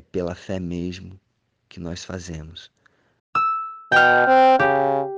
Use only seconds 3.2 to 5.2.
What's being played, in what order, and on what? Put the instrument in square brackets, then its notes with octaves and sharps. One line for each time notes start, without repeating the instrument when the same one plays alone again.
[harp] E6
[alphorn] B2 [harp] G5 F6
[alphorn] C4
[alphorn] C#3 [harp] G4